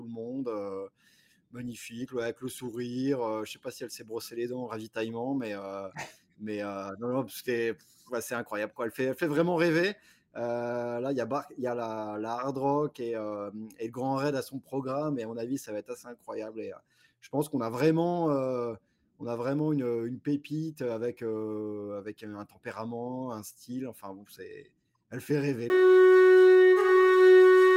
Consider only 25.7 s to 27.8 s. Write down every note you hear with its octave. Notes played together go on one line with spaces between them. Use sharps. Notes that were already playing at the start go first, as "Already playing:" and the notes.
Already playing: F#4
G#4
F#4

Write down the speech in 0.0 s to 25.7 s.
le monde. magnifique, avec le sourire. je sais pas si elle s'est brossé les dents au ravitaillement, mais, mais non, c'est incroyable. Quoi. Elle, fait, elle fait vraiment rêver. là, il y a, y a la, la, Hard Rock et, et, le Grand Raid à son programme. Et à mon avis, ça va être assez incroyable. Et je pense qu'on a vraiment on a vraiment une, pépite avec, euh, avec un tempérament, un style. Enfin, bon, c'est, elle fait rêver,